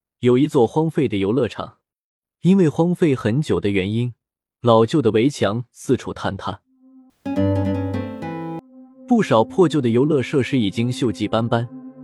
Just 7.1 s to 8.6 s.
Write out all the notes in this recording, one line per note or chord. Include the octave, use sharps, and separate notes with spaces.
C#4
G2 D4
C#4
G2 D4
C#4
A3 C4
E3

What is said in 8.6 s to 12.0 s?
不少破旧的游乐设施已经锈迹斑斑。